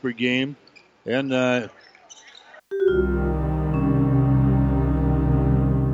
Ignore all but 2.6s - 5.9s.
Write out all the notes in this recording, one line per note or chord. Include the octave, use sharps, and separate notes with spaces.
G4
F#4
C2 C3 D#3 G3 F4
C#4